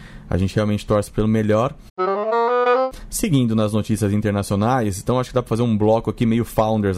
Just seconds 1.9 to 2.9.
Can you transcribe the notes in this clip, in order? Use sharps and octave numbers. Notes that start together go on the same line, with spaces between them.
F#3
G3
G#3
A3
A#3
B3
B3
C4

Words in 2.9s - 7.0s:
Seguindo nas notícias internacionais, então acho que dá pra fazer um bloco aqui meio founders